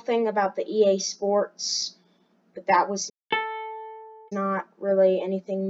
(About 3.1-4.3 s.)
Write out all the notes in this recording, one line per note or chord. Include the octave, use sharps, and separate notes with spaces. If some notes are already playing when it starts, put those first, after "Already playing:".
A4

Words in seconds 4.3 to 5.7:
not really anything